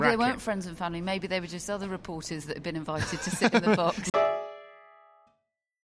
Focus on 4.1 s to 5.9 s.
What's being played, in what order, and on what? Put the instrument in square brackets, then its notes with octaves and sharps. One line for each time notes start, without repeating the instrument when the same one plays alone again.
[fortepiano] G#4 D5 E5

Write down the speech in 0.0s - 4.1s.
Maybe they weren't friends and family. Maybe they were just other reporters that had been invited to sit in the box.